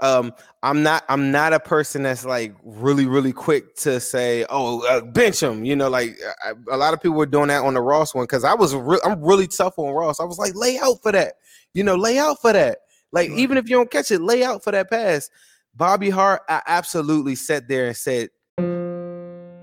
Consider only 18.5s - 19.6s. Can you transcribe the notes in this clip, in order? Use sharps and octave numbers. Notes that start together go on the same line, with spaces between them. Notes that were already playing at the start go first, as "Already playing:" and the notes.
F3